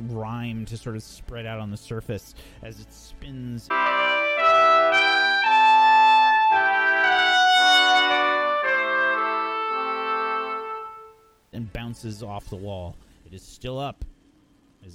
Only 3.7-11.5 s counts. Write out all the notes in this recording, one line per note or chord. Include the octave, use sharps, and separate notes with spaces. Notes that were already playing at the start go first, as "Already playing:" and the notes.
Already playing: G3 C4 E4 G4
D5
B3 E4 G4 E5
G5
C4 G4 A5
A3 E4 G4 G5
F#5
B3 D4 F#4
D5
A3 E4 G4 C5
A4
A3 C4 G4